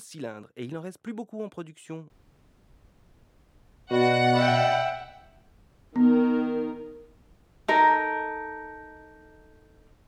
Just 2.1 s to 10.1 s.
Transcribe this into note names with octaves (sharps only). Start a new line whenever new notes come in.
B2 F#4 D5 D#5 F#5 B5
E5 G5
D#3 B3 A#4
D#4 A4 A#4